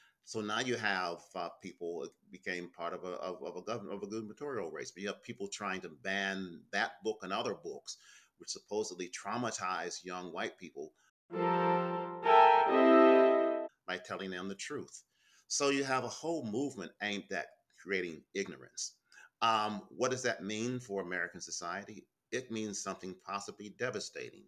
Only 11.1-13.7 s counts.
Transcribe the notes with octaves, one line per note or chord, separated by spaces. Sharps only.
F3 G3 A4 A#4 C5
A4 A#4 E5 G5 G#5
C4 E4 G4 A4 D#5 E5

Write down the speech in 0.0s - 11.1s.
So now you have uh, people became part of a of, of a government of a gubernatorial race. But you have people trying to ban that book and other books, supposedly traumatize young white people